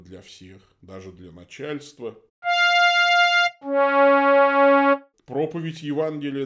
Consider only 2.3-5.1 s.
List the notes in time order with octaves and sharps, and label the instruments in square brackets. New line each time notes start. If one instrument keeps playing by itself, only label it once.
[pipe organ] F5
C#4